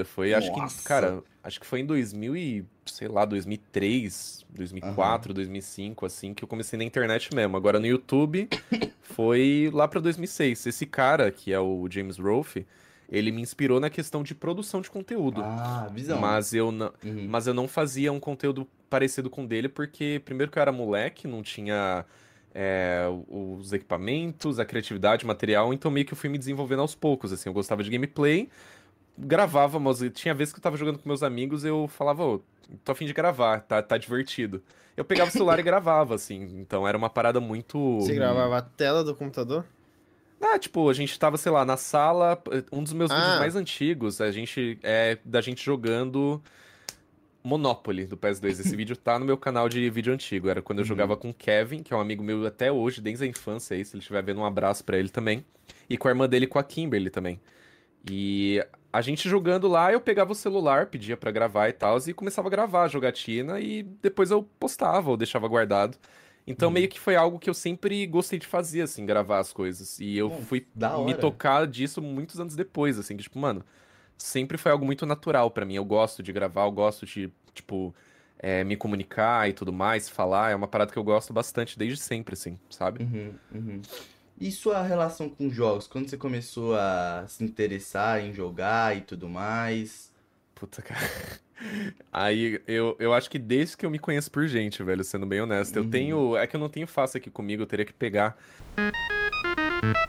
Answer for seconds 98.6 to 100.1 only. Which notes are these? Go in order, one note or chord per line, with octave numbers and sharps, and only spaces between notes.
G#3
A#5
G#4
D#6
F4
D#4
F4
A2
E5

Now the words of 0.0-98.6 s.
Foi, Nossa. acho que, cara, acho que foi em 2000 e, sei lá, 2003, 2004, uhum. 2005, assim, que eu comecei na internet mesmo. Agora no YouTube foi lá pra 2006. Esse cara, que é o James Rolfe, ele me inspirou na questão de produção de conteúdo. Ah, visão. Mas eu não, uhum. mas eu não fazia um conteúdo parecido com o dele, porque primeiro que eu era moleque, não tinha é, os equipamentos, a criatividade, o material, então meio que eu fui me desenvolvendo aos poucos, assim, eu gostava de gameplay, gravava, mas tinha vezes que eu tava jogando com meus amigos, eu falava, ô, oh, tô afim de gravar, tá, tá divertido. Eu pegava o celular e gravava, assim, então era uma parada muito... Você gravava a tela do computador? Ah, tipo, a gente tava, sei lá, na sala, um dos meus ah. vídeos mais antigos, a gente, é da gente jogando Monopoly do PS2. Esse vídeo tá no meu canal de vídeo antigo. Era quando eu uhum. jogava com o Kevin, que é um amigo meu até hoje, desde a infância aí. Se ele estiver vendo, um abraço para ele também. E com a irmã dele, com a Kimberly também. E a gente jogando lá, eu pegava o celular, pedia para gravar e tal, e começava a gravar a jogatina e depois eu postava ou deixava guardado. Então uhum. meio que foi algo que eu sempre gostei de fazer, assim, gravar as coisas. E eu fui me tocar disso muitos anos depois, assim, que tipo, mano, sempre foi algo muito natural para mim. Eu gosto de gravar, eu gosto de, tipo, é, me comunicar e tudo mais, falar. É uma parada que eu gosto bastante desde sempre, assim, sabe? Uhum, uhum. E sua relação com jogos? Quando você começou a se interessar em jogar e tudo mais? Puta, cara. Aí eu, eu acho que desde que eu me conheço por gente, velho, sendo bem honesto. Uhum. Eu tenho. É que eu não tenho fácil aqui comigo, eu teria que pegar.